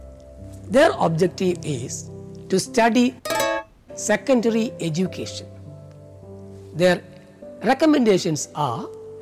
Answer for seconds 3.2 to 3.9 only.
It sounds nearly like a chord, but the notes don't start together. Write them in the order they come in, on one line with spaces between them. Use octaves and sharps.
D#5 E4 A5 C#5